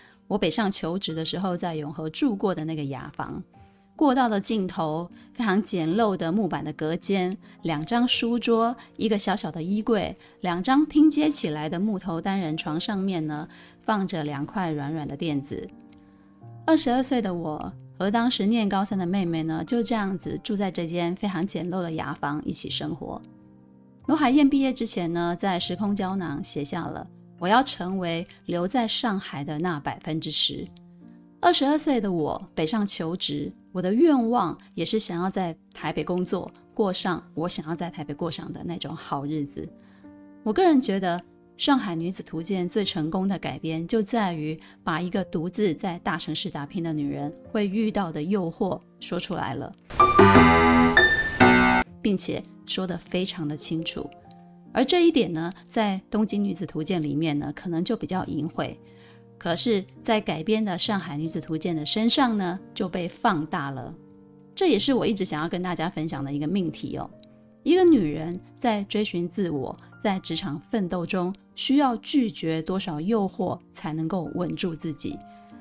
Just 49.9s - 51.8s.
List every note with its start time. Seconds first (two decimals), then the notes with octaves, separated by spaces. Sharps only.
50.00 D6
50.19 G2
50.35 E2
50.97 A6
51.40 B1